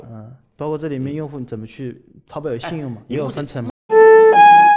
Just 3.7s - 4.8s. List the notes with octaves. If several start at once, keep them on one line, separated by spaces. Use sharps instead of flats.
A4
G#5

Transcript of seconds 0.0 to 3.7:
嗯，包括这里面用户你怎么去淘宝有信用嘛，也有分成嘛。